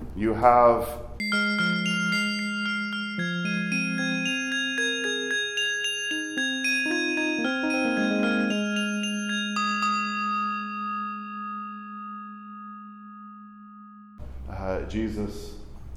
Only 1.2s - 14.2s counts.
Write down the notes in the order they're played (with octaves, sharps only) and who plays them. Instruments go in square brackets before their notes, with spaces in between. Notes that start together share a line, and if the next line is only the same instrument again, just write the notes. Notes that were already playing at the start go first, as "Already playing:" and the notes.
Already playing: [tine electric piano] G#3 [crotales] C7
[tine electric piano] G#3 [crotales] F6
[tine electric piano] F3 [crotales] F6
[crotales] F7
[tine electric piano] G#3 [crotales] C7
[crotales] C7
F6
F6
[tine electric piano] F3 [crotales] G#6
[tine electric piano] G#3 [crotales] D#7
[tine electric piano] C4 [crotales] D#7
[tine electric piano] C4 [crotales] G#6
[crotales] F7
G#6
[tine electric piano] A#4 [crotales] G#6
[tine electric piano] G#4 [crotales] G#6
[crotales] G#6
F7
F7
[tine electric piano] D#4 [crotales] F7
[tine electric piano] C4 [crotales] G#6
[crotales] D#7
[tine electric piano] D#4
[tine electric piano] F4 [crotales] G#6
[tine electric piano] D#4 [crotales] G#6
[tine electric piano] A#3
[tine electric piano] C4 [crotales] F6
[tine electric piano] D#4
[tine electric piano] C4 [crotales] D#7
[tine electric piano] A#3
[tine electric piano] G#3 [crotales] G#6
[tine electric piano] G#3
[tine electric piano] A#3 [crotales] F6
[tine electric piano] G#3 [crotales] F7
[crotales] F7
F7
G#6
D#6
D#6